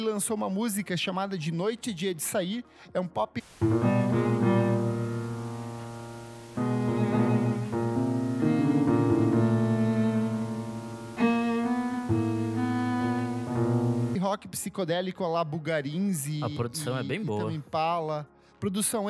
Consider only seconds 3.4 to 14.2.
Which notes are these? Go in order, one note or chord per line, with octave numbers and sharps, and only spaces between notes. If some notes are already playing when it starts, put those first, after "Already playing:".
A2
A#2
B2 G3
A#2 G#3
A#2 G3
B2 G#3
A#2
B2
A#2
A#2
C3
D#3 A#3
C#3
D3
A#2 A#3
A2
A#2 A3
A#3
B3
A2 A#3
B3
A#2
B2
A#2
B2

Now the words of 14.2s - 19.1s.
rock psicodélico lá Bugarins e... A produção e- é bem boa. também Impala. Produção